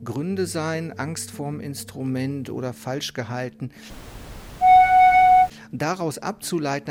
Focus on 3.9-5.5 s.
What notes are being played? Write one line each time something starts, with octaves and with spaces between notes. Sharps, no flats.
F#5